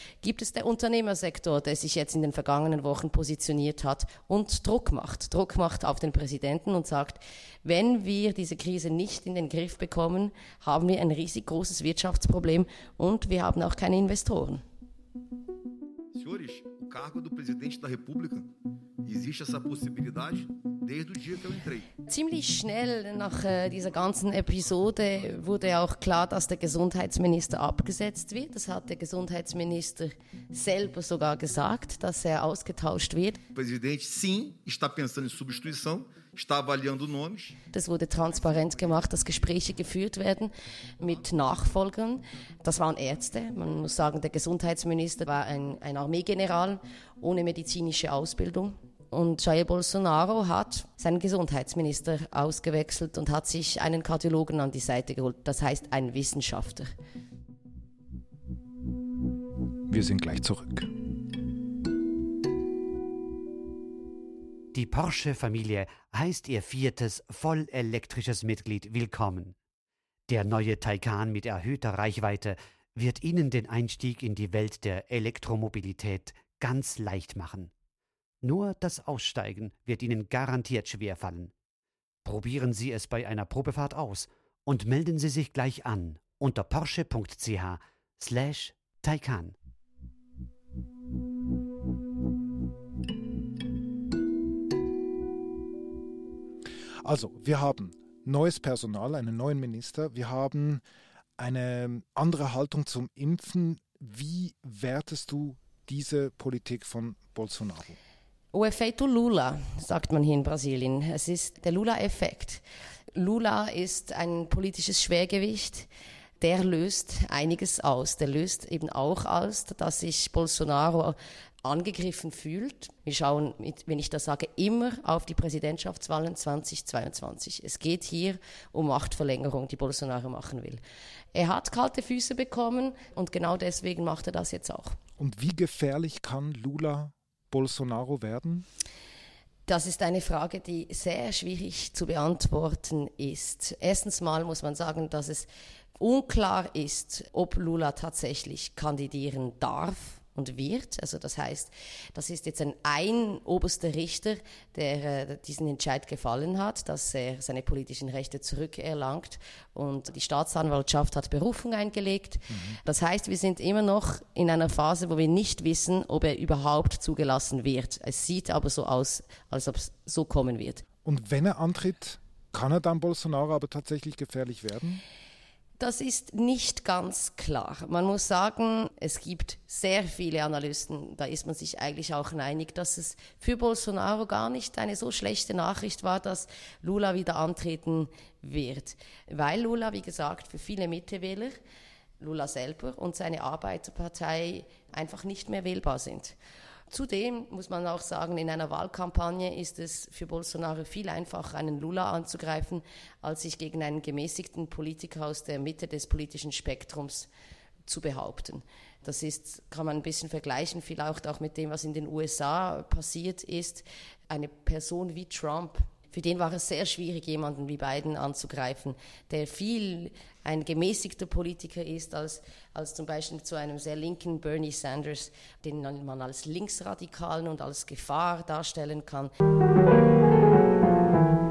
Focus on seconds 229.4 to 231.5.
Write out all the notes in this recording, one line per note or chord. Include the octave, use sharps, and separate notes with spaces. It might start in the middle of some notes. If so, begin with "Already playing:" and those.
Already playing: D#3 G3 G4
F#4
G4
F#3 F#4
B4
A#3 A#4
G#4
A4
G#3 G#4
F#3 F#4
F3 F4
D#3 E3 E4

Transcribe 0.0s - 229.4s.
gibt es der Unternehmersektor, der sich jetzt in den vergangenen Wochen positioniert hat und Druck macht. Druck macht auf den Präsidenten und sagt, wenn wir diese Krise nicht in den Griff bekommen, haben wir ein riesig großes Wirtschaftsproblem und wir haben auch keine Investoren. Senhores, o cargo do presidente da República existe essa possibilidade desde o dia que eu entrei. Ziemlich schnell nach äh, dieser ganzen Episode wurde auch klar, dass der Gesundheitsminister abgesetzt wird. Das hat der Gesundheitsminister selber sogar gesagt, dass er ausgetauscht wird. O presidente sim está pensando em substituição, está avaliando nomes. Das wurde transparent gemacht, dass Gespräche geführt werden mit Nachfolgern. Das waren Ärzte. Man muss sagen, der Gesundheitsminister war ein, ein Armeegeneral ohne medizinische Ausbildung. Und Jair Bolsonaro hat seinen Gesundheitsminister ausgewechselt und hat sich einen Kardiologen an die Seite geholt, das heißt einen Wissenschaftler. Wir sind gleich zurück. Die Porsche-Familie heißt ihr viertes vollelektrisches Mitglied willkommen. Der neue Taycan mit erhöhter Reichweite wird Ihnen den Einstieg in die Welt der Elektromobilität ganz leicht machen. Nur das Aussteigen wird Ihnen garantiert schwer fallen. Probieren Sie es bei einer Probefahrt aus und melden Sie sich gleich an unter porsche.ch slash Taycan. Also, wir haben neues Personal, einen neuen Minister, wir haben eine andere Haltung zum Impfen. Wie wertest du diese Politik von Bolsonaro? O efeito Lula, sagt man hier in Brasilien. Es ist der Lula-Effekt. Lula ist ein politisches Schwergewicht. der löst einiges aus. Der löst eben auch aus, dass sich Bolsonaro angegriffen fühlt. Wir schauen, wenn ich das sage, immer auf die Präsidentschaftswahlen 2022. Es geht hier um Machtverlängerung, die Bolsonaro machen will. Er hat kalte Füße bekommen und genau deswegen macht er das jetzt auch. Und wie gefährlich kann Lula Bolsonaro werden? Das ist eine Frage, die sehr schwierig zu beantworten ist. Erstens mal muss man sagen, dass es unklar ist, ob Lula tatsächlich kandidieren darf und wird. Also das heißt, das ist jetzt ein, ein oberster Richter, der äh, diesen Entscheid gefallen hat, dass er seine politischen Rechte zurückerlangt und die Staatsanwaltschaft hat Berufung eingelegt. Mhm. Das heißt, wir sind immer noch in einer Phase, wo wir nicht wissen, ob er überhaupt zugelassen wird. Es sieht aber so aus, als ob es so kommen wird. Und wenn er antritt, kann er dann Bolsonaro aber tatsächlich gefährlich werden? Das ist nicht ganz klar. Man muss sagen, es gibt sehr viele Analysten, da ist man sich eigentlich auch einig, dass es für Bolsonaro gar nicht eine so schlechte Nachricht war, dass Lula wieder antreten wird. Weil Lula, wie gesagt, für viele Mittewähler, Lula selber und seine Arbeiterpartei einfach nicht mehr wählbar sind. Zudem muss man auch sagen, in einer Wahlkampagne ist es für Bolsonaro viel einfacher, einen Lula anzugreifen, als sich gegen einen gemäßigten Politiker aus der Mitte des politischen Spektrums zu behaupten. Das ist, kann man ein bisschen vergleichen, vielleicht auch mit dem, was in den USA passiert ist. Eine Person wie Trump, für den war es sehr schwierig, jemanden wie Biden anzugreifen, der viel ein gemäßigter Politiker ist als, als zum Beispiel zu einem sehr linken Bernie Sanders, den man als Linksradikalen und als Gefahr darstellen kann.